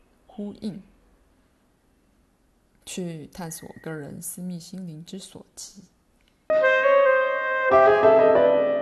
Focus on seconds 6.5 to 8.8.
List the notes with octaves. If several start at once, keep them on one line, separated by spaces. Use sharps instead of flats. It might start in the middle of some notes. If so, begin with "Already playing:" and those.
Already playing: D#5
C5
C#5
C5
G4 E5
G#4 E5
A4 E5
A4 D#5
B4 D5